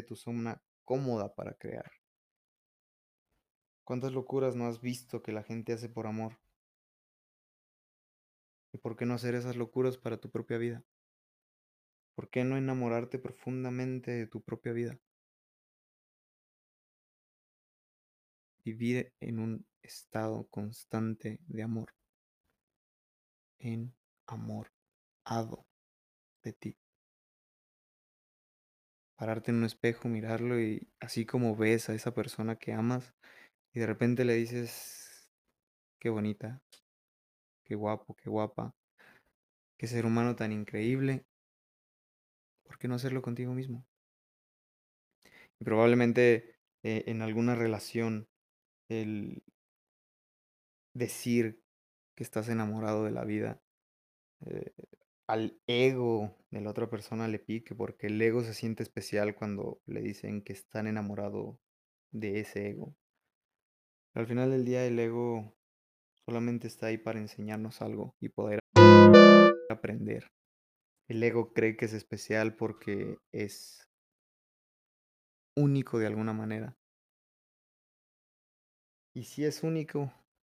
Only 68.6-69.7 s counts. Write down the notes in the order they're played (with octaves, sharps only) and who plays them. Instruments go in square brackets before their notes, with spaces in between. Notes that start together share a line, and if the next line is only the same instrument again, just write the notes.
[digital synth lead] G#2 [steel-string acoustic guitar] F3 [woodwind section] G#3 [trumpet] B4
[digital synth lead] B4 [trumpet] D5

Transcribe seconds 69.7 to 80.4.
aprender. El ego cree que es especial porque es único de alguna manera. Y sí es único,